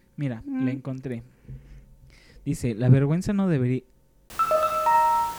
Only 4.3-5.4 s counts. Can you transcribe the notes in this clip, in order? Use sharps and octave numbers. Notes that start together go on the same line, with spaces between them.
E6
D#5
E6
E6
A#5